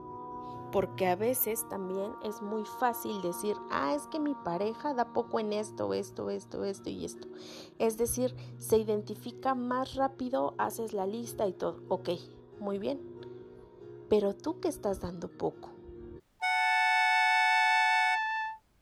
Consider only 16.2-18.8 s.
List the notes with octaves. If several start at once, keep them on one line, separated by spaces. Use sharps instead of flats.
F#5 A5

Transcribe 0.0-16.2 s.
porque a veces también es muy fácil decir, ah, es que mi pareja da poco en esto, esto, esto, esto y esto. Es decir, se identifica más rápido, haces la lista y todo. Ok, muy bien. Pero tú que estás dando poco.